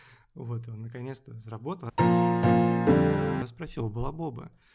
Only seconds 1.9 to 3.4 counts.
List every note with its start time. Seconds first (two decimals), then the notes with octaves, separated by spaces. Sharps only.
1.98 A#2 F3 A#5
2.43 A#2 F3
2.87 F2 D3 G3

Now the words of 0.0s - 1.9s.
Вот, он наконец-то заработал.